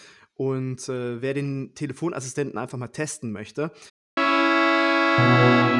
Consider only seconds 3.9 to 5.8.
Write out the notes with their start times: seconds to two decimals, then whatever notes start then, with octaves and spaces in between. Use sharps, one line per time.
4.17 C#4 E4
5.18 B2